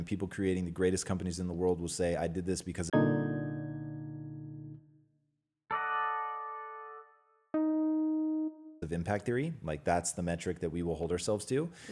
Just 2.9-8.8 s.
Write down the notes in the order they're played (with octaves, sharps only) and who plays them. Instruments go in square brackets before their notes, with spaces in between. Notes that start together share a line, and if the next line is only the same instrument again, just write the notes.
[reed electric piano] C2 A#2 D3 D#4 G#6
[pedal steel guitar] A4 D5 D#5 F#5
[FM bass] D#4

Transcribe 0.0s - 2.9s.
and people creating the greatest companies in the world will say, "I did this because